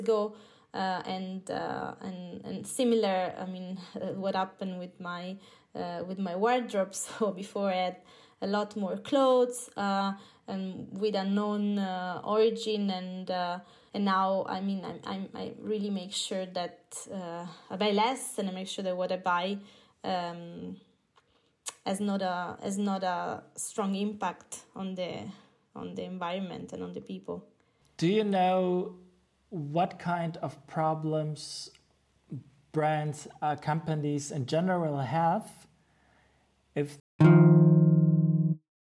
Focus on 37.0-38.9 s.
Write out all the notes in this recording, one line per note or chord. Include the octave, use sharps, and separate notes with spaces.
D#3 F3